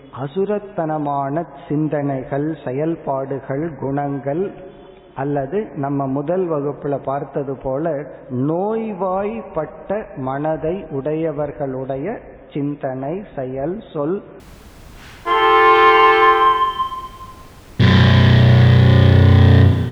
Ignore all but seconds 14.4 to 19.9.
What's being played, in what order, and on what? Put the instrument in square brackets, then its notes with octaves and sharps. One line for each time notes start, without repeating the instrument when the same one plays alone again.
[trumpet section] F4 G4 A4 [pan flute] C6
[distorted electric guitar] F#2 B2